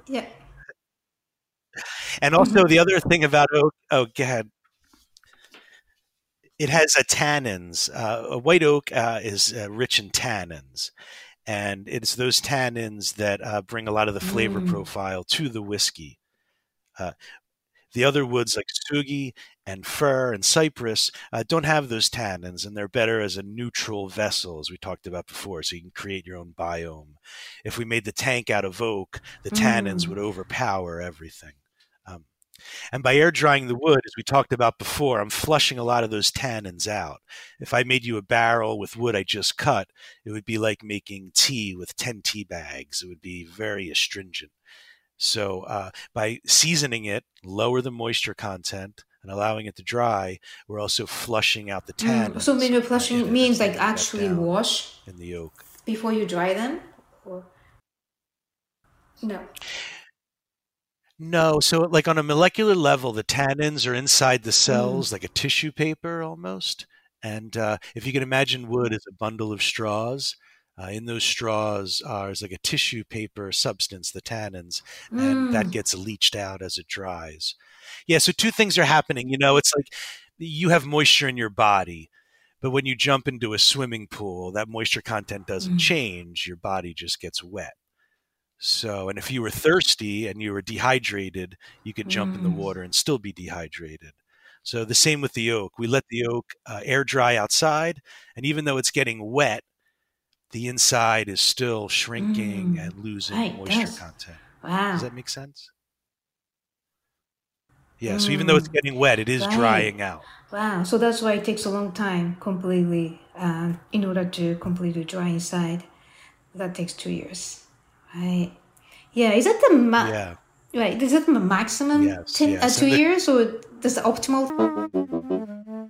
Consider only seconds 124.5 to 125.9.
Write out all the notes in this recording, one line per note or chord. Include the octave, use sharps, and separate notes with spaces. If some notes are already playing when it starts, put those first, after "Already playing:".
Already playing: D#4
A2
G#2
F#2 C#4
E2 C4
C4
F#2
A3
G#3
A3